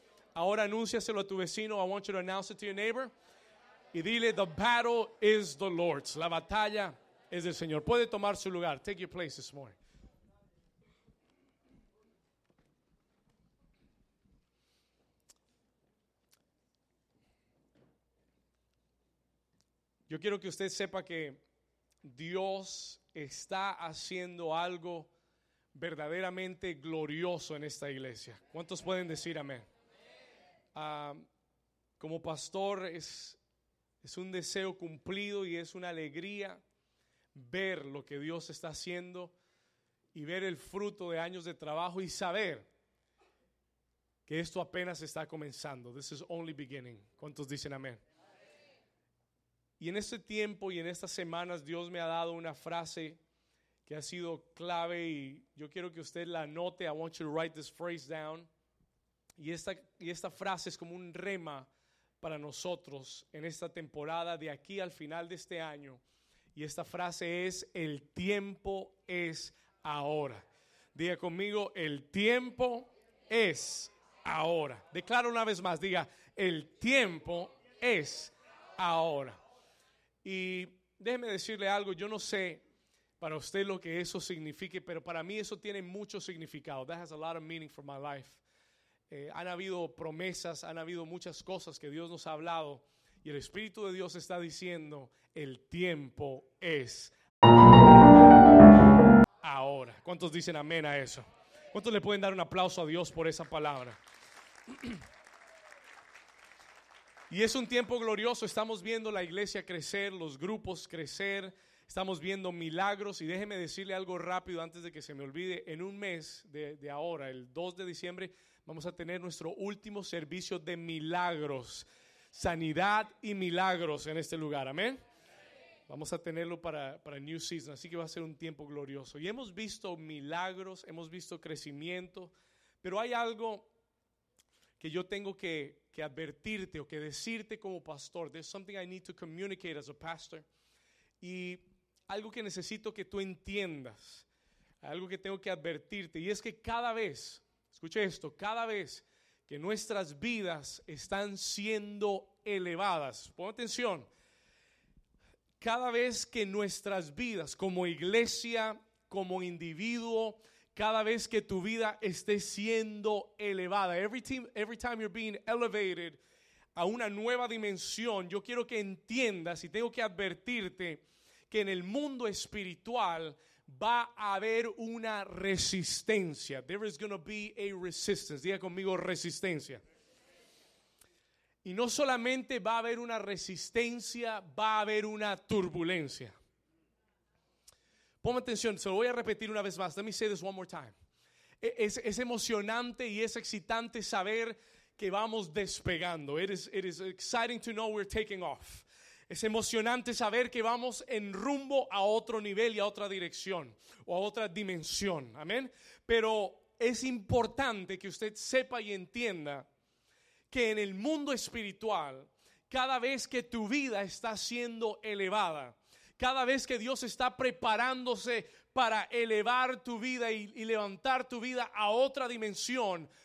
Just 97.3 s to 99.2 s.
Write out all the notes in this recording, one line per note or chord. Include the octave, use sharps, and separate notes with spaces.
A#2 A#5
B5
B1
A#5
A#3 G5
D4 A#5
G5
A#3
F#5
D4 E5
C#2
C#2
A#3